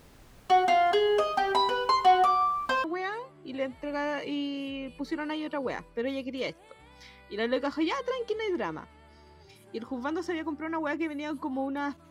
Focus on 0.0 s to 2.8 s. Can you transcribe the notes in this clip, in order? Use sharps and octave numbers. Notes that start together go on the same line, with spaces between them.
F#4
F4
G#4
D#5
G4
B5
B4
C6
F#4
D6
C5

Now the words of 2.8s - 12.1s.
wea y le entrega y pusieron ahí otra wea, pero ella quería esto. Y la loca dijo, ya, tranqui, no hay drama. Y el juzgando se había comprado una wea que venían como unas